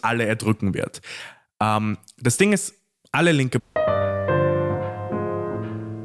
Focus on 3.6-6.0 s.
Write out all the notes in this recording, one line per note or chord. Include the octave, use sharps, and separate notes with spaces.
D#5
G2 D5
D3 F3 C5
G#2
F3 G#3
A2